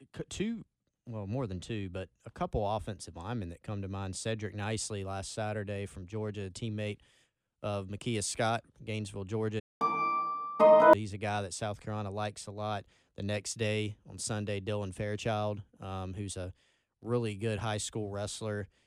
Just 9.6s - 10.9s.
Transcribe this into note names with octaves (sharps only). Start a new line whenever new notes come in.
D6
D#4 D#5 C6
E4 B4